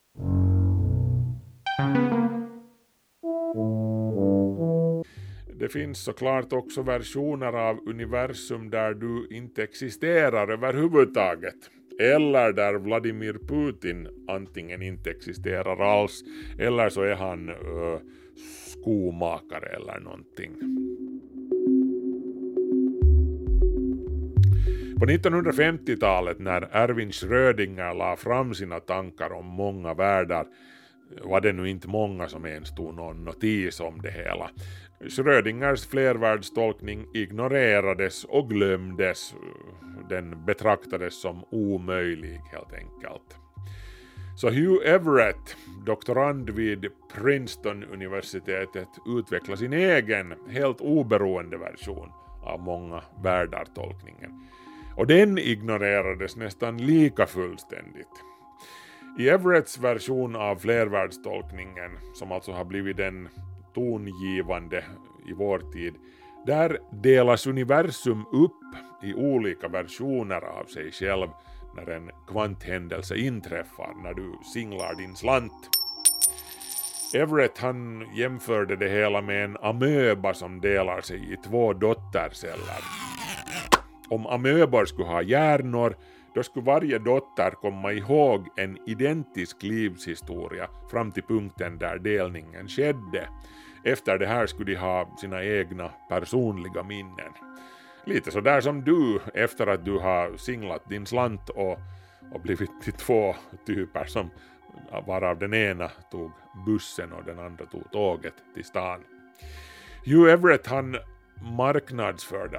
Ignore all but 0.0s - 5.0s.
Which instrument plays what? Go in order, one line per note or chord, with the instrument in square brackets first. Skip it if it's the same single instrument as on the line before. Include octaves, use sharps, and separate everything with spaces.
[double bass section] F#1
B1
[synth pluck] G5
C#3
B3
A#3
[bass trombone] E4
A2
G2
E3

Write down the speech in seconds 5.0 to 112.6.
Det finns såklart också versioner av universum där du inte existerar överhuvudtaget. Eller där Vladimir Putin antingen inte existerar alls eller så är han uh, skomakare eller någonting. På 1950-talet när Erwin Schrödinger la fram sina tankar om många världar var det nu inte många som ens tog någon notis om det hela. Schrödingers flervärldstolkning ignorerades och glömdes. Den betraktades som omöjlig helt enkelt. Så Hugh Everett, doktorand vid Princeton-universitetet, utvecklade sin egen, helt oberoende version av många världar-tolkningen. Och den ignorerades nästan lika fullständigt. I Everetts version av flervärldstolkningen, som alltså har blivit den tongivande i vår tid, Där delas universum upp i olika versioner av sig själv när en kvanthändelse inträffar när du singlar din slant. Everett han jämförde det hela med en amöba som delar sig i två dotterceller. Om amöbor skulle ha hjärnor då skulle varje dotter komma ihåg en identisk livshistoria fram till punkten där delningen skedde. Efter det här skulle de ha sina egna personliga minnen. Lite sådär som du efter att du har singlat din slant och, och blivit till två typer som varav den ena tog bussen och den andra tog tåget till stan. Hugh Everett han marknadsförde